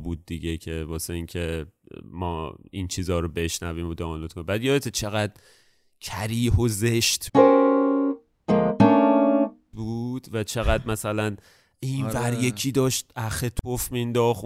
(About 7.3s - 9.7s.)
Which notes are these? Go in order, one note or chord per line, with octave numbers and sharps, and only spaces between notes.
C#4 F#4 G4 A#4 C5
D2 F3 G#3 A#3
A3 A#3 C#4 D4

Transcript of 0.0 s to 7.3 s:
بود دیگه که واسه اینکه ما این چیزها رو بشنویم و دانلود کنیم. بعد یادت چقدر کریه و زشت